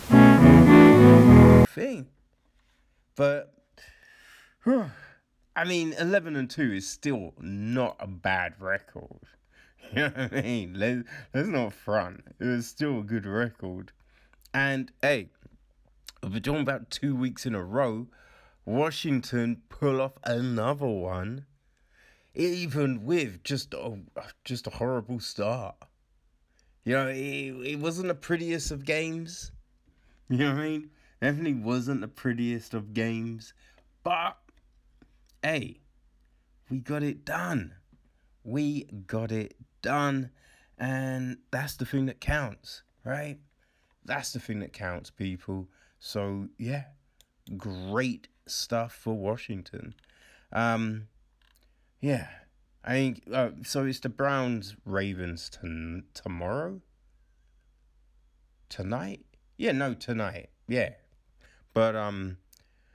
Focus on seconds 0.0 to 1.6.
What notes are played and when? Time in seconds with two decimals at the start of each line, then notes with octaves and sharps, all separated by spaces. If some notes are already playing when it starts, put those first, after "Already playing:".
0.12 B2 A3 C#4
0.40 E2 C#3 E3 B3
0.69 E3 A3 D4 F#4
0.97 A2 E3 B3
1.26 E2 B2 G#3 B3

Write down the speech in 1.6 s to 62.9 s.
thing. But whew, I mean 11 and 2 is still not a bad record. You know what I mean? Let's, let's not front. It was still a good record. And hey, we're talking about two weeks in a row. Washington pull off another one, even with just a just a horrible start. You know, it, it wasn't the prettiest of games. You know what I mean? Definitely wasn't the prettiest of games, but hey, we got it done. We got it done, and that's the thing that counts, right? That's the thing that counts, people. So, yeah, great stuff for Washington. Um, yeah, I think uh, so. It's the Browns Ravens t- tomorrow, tonight. Yeah, no, tonight. Yeah, but um,